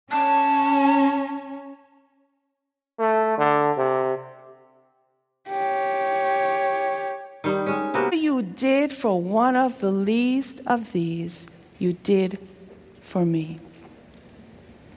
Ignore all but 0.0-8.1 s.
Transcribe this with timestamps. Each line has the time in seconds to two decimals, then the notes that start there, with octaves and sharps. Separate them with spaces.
0.12 C#4 A5
2.99 A3
3.38 D3
3.77 C3
5.49 G4 C#5
7.44 D#3 G3 D#4
7.66 G#3 C#4
7.94 C3 A#3 B3 F#4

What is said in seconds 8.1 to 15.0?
you did for one of the least of these, you did for me.